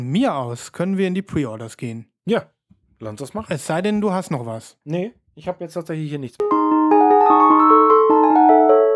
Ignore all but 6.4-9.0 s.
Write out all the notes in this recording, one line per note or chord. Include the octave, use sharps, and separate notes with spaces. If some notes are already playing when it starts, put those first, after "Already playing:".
Already playing: G#4
D#4 C6
D#4
G#4 G#5
F#5
G#4 G#5
A5
D#6
D#4 C#6
C#6
D#4 C6
E6
A4 C#6
A4 C6
D#4 A5
G#5
D#4
F#5
A4 E5
A4 C#5